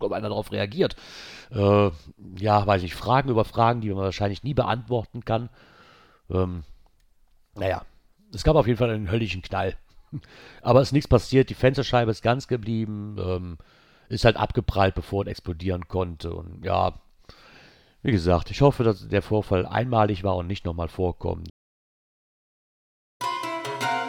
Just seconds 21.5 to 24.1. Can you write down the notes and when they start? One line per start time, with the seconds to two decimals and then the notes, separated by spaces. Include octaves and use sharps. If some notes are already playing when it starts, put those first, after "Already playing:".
23.21 F4 B4
23.43 E4
23.65 C#3
23.81 C4 A#4 F5 F#5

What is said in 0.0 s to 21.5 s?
ob einer darauf reagiert? Äh, ja, weiß ich, Fragen über Fragen, die man wahrscheinlich nie beantworten kann. Ähm, naja, es gab auf jeden Fall einen höllischen Knall. Aber es ist nichts passiert, die Fensterscheibe ist ganz geblieben, ähm, ist halt abgeprallt, bevor es explodieren konnte. Und ja, wie gesagt, ich hoffe, dass der Vorfall einmalig war und nicht nochmal vorkommt.